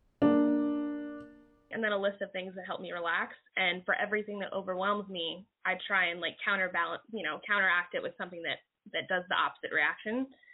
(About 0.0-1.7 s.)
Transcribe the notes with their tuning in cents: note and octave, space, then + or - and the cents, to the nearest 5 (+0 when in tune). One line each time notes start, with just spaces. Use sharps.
A#3 +0 D4 +0